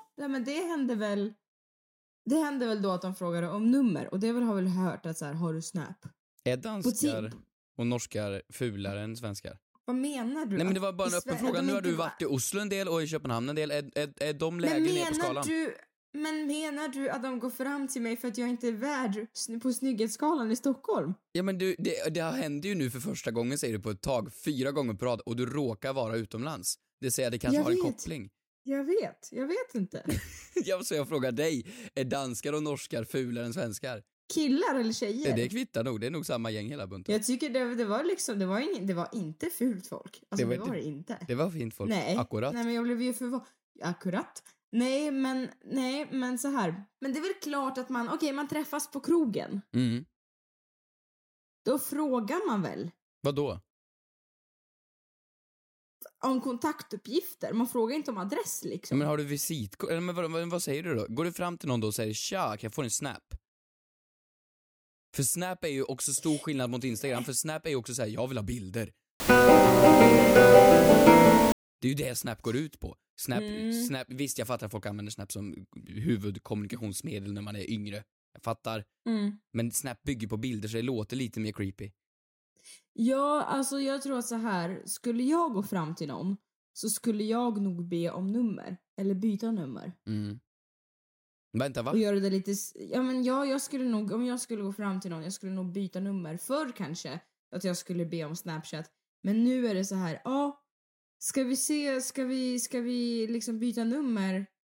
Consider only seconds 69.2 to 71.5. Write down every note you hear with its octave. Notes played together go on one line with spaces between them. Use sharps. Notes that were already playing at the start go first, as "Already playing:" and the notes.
B2 B3 B4
G3 C4 D#4
B2
G3 C4 D#4
B2 A#3 A#4
G3 C4
B2 B3 B4
G3 C4
E3
A3 D4
E3 A#3 A#4
A3 D4